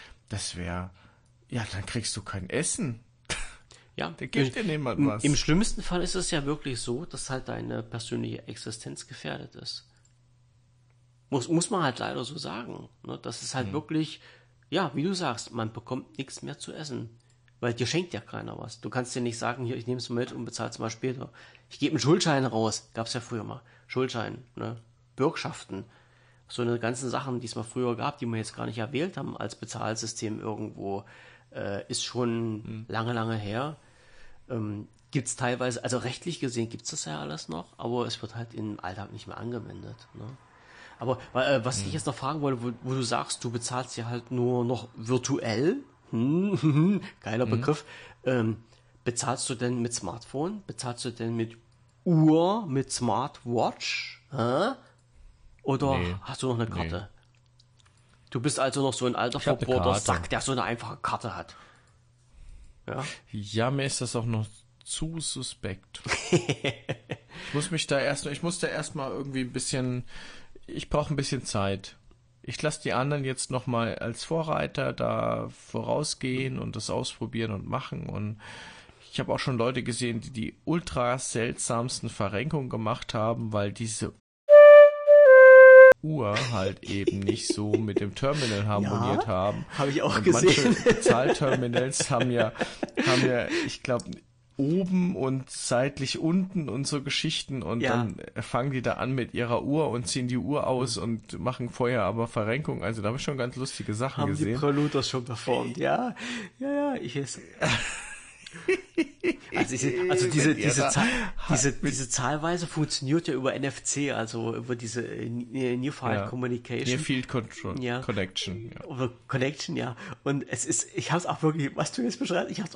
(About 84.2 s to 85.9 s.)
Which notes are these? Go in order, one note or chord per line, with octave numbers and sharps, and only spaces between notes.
D5
D5
C5